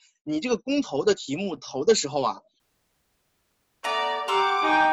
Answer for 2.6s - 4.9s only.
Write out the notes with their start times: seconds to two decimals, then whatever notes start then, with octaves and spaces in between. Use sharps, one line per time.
3.84 A3 B3 D5 A#5
4.28 G4 F#5 A#5 C6 D6 E6
4.62 D#4 G5 G#5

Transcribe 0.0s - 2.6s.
你这个公投的题目投的时候啊。